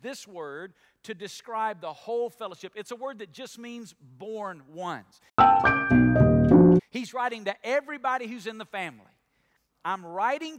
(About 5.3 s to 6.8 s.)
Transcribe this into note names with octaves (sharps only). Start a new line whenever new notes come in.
G5 A5 E6
D6 G6 D7
B1
D#1 D#5
F3 D4 F#4